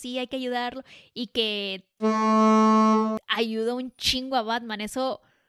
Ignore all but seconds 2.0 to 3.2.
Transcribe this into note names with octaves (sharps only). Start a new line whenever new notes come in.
A3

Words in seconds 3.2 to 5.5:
ayuda un chingo a Batman. Eso